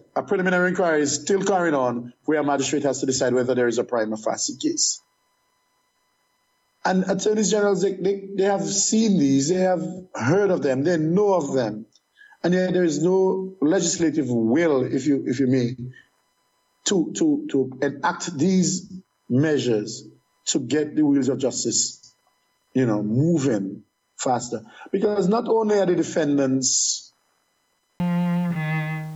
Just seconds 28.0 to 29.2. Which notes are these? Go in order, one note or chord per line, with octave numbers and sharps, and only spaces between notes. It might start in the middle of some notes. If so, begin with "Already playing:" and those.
Already playing: F3
D#3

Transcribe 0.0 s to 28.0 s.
A preliminary inquiry is still carrying on where a magistrate has to decide whether there is a prima facie case. And attorneys general, they, they, they have seen these, they have heard of them, they know of them. And yet there is no legislative will, if you, if you may, to, to, to enact these measures to get the wheels of justice, you know, moving faster. Because not only are the defendants